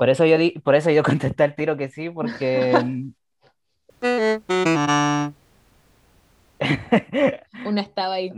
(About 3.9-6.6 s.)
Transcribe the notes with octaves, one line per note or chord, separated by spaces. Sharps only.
B3
A3
F#3
E3
D3
D3